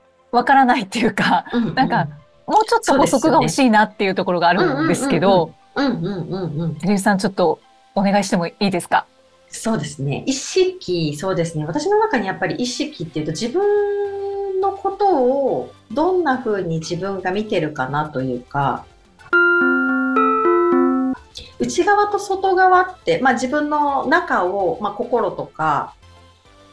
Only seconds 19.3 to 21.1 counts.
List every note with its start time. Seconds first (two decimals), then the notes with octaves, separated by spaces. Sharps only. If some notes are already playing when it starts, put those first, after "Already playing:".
19.33 F4 F6
19.61 C4
19.89 C4
20.16 A4 E6
20.45 F4
20.72 C4